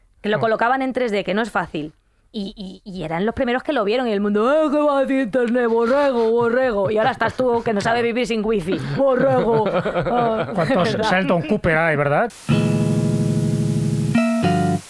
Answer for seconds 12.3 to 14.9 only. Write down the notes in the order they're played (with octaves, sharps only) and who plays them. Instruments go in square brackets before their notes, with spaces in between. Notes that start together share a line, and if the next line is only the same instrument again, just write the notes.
[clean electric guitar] D2 A#2 E3 G#3
A#3 E5
G2 D3 F3 F#4 C#5 F5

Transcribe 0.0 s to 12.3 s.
que lo colocaban en 3D, que no es fácil. Y, y- y eran los primeros que lo vieron y el mundo, ¡eh, qué va a decir internet, borrego, borrego! Y ahora estás tú que no sabe vivir sin wifi, borrego. Ah, ¿Cuántos ¿verdad? Sheldon Cooper hay, verdad?